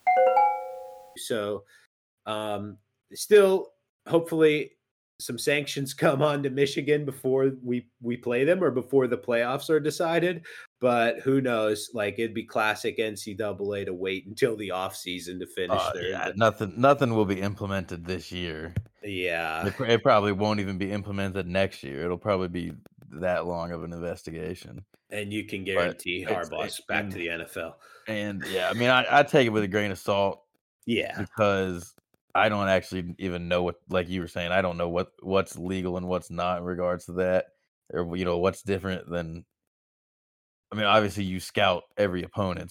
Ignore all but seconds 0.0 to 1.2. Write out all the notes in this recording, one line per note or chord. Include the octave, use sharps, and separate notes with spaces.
F#5
C5
B4
G#5